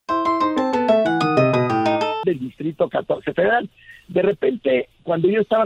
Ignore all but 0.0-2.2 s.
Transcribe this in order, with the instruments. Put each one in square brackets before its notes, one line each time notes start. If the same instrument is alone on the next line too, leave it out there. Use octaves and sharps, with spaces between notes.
[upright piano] E4 [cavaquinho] C5
[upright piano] E4 [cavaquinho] C6
[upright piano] D#4 [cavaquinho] C5
[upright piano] C4 [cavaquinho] A5
[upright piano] B3 [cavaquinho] A4
[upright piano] A3 [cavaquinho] E5
[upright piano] E3 [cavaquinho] F#5
[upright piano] D#3 [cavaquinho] D#6
[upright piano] C3 [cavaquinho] D#5
[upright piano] B2 [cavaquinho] D#6
[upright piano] A2 [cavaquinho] G4
[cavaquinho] D#4
A4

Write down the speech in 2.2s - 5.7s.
del distrito 14 federal. De repente, cuando yo estaba